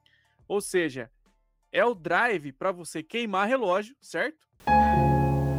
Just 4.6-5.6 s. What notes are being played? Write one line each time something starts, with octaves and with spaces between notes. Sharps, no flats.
D2 G#5
C#3 F3